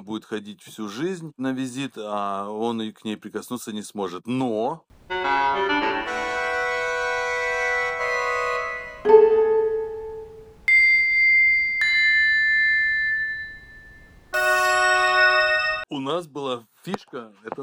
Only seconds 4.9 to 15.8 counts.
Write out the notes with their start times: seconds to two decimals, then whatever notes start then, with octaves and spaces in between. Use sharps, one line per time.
5.10 F#3
5.24 C#3
5.54 G3
5.69 D4
5.81 A2
6.07 B4 E5 F#5 G5 B5 C#6
7.99 B4 C#5 D#5 E5 B5 C6
9.05 G#4 A4
10.68 C7
11.81 A6
14.34 F#4 D#5 A#6 E7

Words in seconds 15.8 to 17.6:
у нас была фишка, это